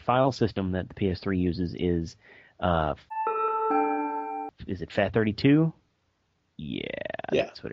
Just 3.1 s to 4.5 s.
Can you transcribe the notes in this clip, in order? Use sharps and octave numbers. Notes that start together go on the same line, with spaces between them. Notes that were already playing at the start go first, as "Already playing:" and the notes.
Already playing: A5
A4
A4
D4 G5